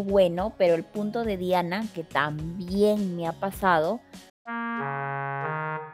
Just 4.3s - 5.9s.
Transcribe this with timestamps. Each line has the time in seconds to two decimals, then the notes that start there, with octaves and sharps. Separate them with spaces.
4.47 A#3
4.78 C#3
5.42 D#3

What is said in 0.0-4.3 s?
bueno. Pero el punto de Diana, que también me ha pasado,